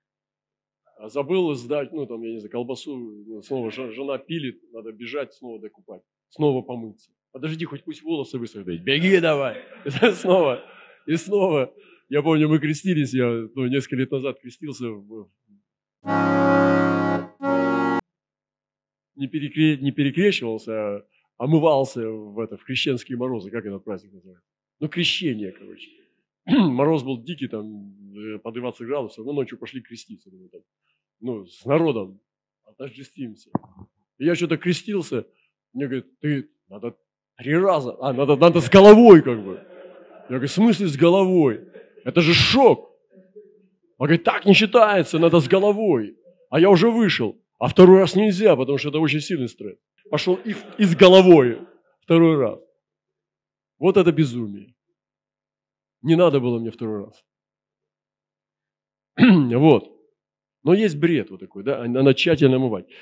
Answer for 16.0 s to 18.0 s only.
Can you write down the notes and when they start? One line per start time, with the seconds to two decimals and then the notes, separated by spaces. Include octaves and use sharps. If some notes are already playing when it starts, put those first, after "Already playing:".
16.05 G#2 F3 G#3 C#4
17.43 A#2 F#3 C#4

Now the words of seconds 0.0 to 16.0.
А забыл сдать, ну там, я не знаю, колбасу, ну, снова жена пилит, надо бежать, снова докупать, снова помыться. Подожди, хоть пусть волосы высохнут. Беги давай. И снова, и снова. Я помню, мы крестились, я ну, несколько лет назад крестился,